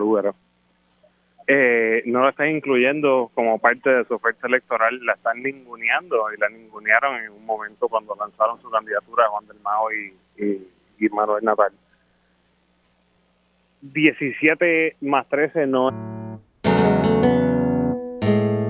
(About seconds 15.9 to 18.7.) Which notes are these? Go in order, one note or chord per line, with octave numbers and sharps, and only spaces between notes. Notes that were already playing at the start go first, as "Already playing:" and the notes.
Already playing: A2 F#3
E2 C#3 F#3 A3
A3
G#3
A3
B3
A2 G#3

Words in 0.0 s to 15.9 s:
Lúgaro. Eh, no la están incluyendo como parte de su oferta electoral, la están ninguneando y la ningunearon en un momento cuando lanzaron su candidatura Juan del Mao y, y, Manuel Natal. 17 más 13 no